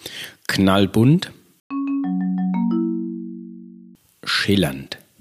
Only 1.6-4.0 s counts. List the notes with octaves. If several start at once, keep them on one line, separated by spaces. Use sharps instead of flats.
C#4
C#4
F#3
F#3
F#3
A#3
E4